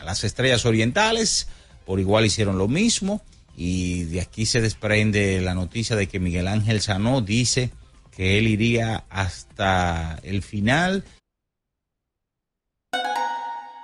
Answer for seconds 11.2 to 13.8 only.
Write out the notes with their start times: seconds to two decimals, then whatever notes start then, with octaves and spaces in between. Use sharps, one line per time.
12.93 F#5
13.04 G#5
13.16 A#5